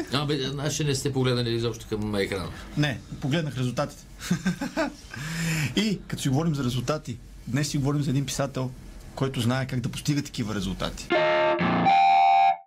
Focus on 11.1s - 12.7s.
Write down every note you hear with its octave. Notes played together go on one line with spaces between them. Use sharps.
F4 D#5
F2 A#2
F5 G5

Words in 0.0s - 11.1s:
Абе, значи не сте погледнали изобщо към екрана. Не, погледнах резултатите. И като си говорим за резултати, днес си говорим за един писател, който знае как да постига такива резултати.